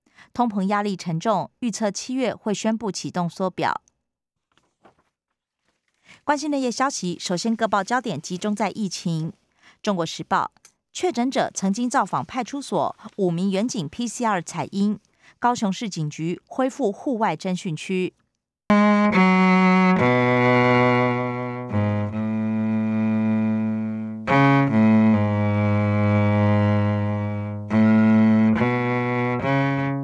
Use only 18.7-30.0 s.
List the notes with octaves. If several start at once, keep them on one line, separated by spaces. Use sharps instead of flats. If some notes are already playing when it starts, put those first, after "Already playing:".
Already playing: G#3
F#3
B2
G#2
A2
C#3
A2
G#2
A2
B2
C#3